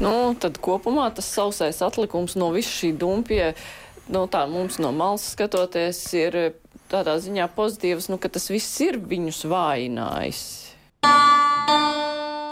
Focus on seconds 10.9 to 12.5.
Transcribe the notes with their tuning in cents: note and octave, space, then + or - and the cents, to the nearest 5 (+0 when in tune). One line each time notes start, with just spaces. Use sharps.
D4 -25
D4 +25